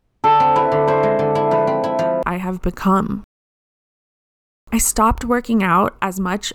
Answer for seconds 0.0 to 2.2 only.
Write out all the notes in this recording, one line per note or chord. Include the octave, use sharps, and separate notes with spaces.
D3 A4
C4
E4 B4
D3
E4 C5
G#3
D3
E4
F3 B4
C4
E4
F3